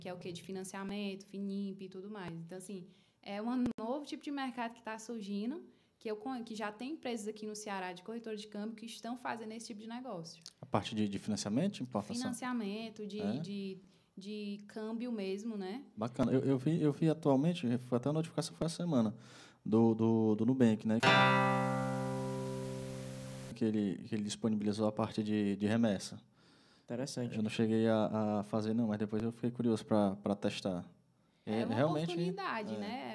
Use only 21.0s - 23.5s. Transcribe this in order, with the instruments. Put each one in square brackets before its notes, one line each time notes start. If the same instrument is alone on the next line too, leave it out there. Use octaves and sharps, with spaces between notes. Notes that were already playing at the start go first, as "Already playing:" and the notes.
[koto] C3 G3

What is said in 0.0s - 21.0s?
Que é o que de financiamento, Finimp e tudo mais. Então assim, é um novo tipo de mercado que está surgindo, que eu que já tem empresas aqui no Ceará de corretora de câmbio que estão fazendo esse tipo de negócio. A parte de, de financiamento, importação. Financiamento, de, é? de, de câmbio mesmo, né? Bacana. Eu, eu vi eu vi atualmente, foi até a notificação foi essa semana do, do, do Nubank, né?